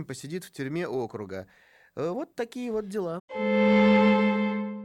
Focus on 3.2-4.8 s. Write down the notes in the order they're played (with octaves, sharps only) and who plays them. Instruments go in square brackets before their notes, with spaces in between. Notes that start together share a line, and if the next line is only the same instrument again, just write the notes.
[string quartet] G#3 A4 C5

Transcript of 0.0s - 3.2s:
посидит в тюрьме округа. Э, вот такие вот дела.